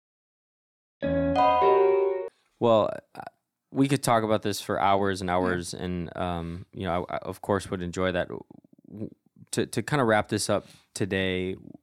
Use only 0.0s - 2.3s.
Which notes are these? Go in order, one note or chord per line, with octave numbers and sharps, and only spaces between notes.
E2 C#4 C#5
C5 D#5 F#5 B5
F#4 G4 A#4 C#5